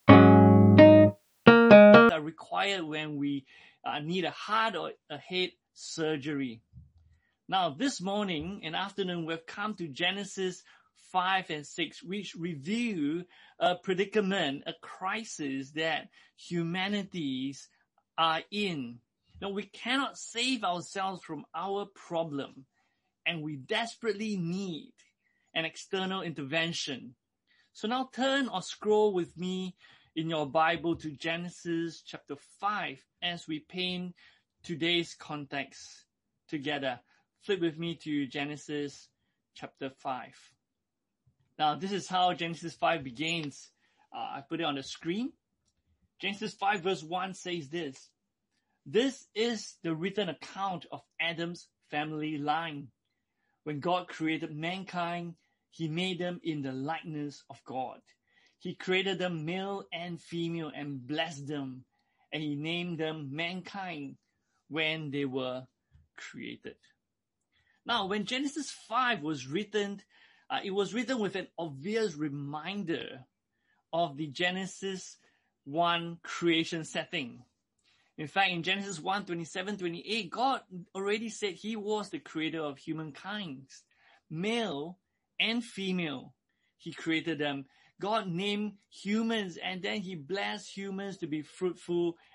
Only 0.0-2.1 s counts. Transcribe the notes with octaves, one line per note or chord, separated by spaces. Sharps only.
G#2 F#3 C#4
D#4
A#3
G#3
A#3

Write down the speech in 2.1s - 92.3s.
are required when we uh, need a heart or a head surgery. Now, this morning and afternoon, we've come to Genesis 5 and 6, which review a predicament, a crisis that humanities are in. Now, we cannot save ourselves from our problem, and we desperately need an external intervention. So now turn or scroll with me in your Bible to Genesis chapter 5 as we paint today's context together. Flip with me to Genesis chapter 5. Now, this is how Genesis 5 begins. Uh, I put it on the screen. Genesis 5 verse 1 says this. This is the written account of Adam's family line. When God created mankind, he made them in the likeness of God. He created them male and female and blessed them, and he named them mankind when they were created. Now, when Genesis 5 was written, uh, it was written with an obvious reminder of the Genesis 1 creation setting. In fact, in Genesis 1, 27, 28, God already said he was the creator of humankind. Male and female. He created them. God named humans and then he blessed humans to be fruitful